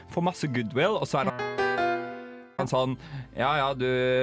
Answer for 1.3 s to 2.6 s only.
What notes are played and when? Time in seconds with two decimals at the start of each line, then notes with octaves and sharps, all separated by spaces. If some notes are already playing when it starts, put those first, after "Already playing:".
Already playing: B2
1.39 G#4
1.58 B3 G4
1.78 F4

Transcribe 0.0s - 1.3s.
Får masse goodwill, og så er Ja.